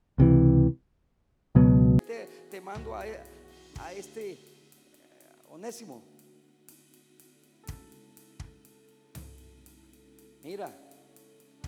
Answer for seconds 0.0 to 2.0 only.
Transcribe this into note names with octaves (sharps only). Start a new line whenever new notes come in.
C#2 C3 E3
C#2 B2 F#3 B3